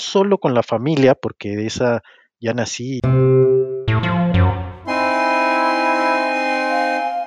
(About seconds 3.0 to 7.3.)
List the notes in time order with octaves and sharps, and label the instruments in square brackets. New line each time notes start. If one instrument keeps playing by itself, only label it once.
[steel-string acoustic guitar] C3
[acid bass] A2
F3
F#2
[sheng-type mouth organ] C4 D#4 C6 [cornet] E4 [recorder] G#5
[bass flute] F5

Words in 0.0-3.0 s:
solo con la familia, porque de esa ya nací